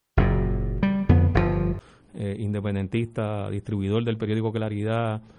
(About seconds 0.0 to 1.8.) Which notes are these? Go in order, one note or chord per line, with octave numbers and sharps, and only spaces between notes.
F#1 F#2 A#2
G3
F2 D3 B3
G1 G2 C3 F3